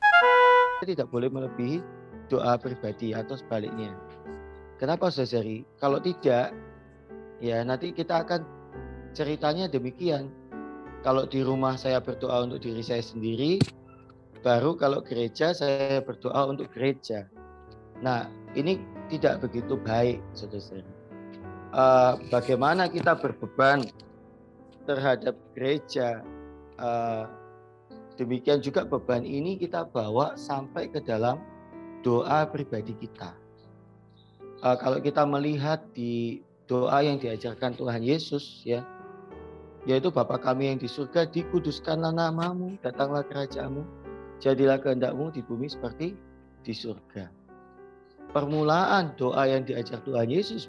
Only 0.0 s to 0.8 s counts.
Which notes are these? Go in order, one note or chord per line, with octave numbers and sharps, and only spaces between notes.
G#5
F5
B4